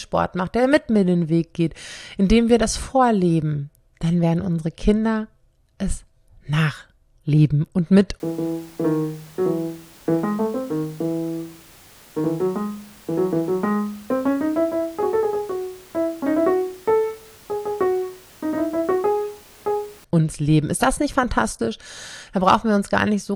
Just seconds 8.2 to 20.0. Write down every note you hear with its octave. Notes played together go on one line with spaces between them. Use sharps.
E3
E3
E3
D#3
F#3
E3
E3
G#3
A3
C4
D#3
E3
D#3
E3
F#3
G#3
E3
F#3
E3
F#3
G#3
C4
C#4
D#4
E4
E4
G#4
F#4
A4
G#4
G#4
F#4
E4
C#4
D#4
E4
F#4
A4
G#4
G#4
F#4
D#4
D#4
E4
E4
F#4
G#4
G#4